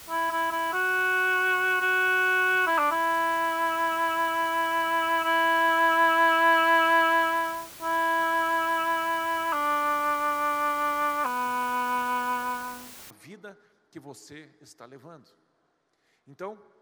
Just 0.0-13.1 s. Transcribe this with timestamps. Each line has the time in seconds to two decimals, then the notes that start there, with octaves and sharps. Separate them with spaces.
0.10 E4
0.31 E4
0.52 E4
0.73 F#4
1.81 F#4
2.67 E4
2.78 D4
2.91 E4
5.24 E4
7.82 E4
9.53 D4
11.25 B3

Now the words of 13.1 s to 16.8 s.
vida que você está levando. Então,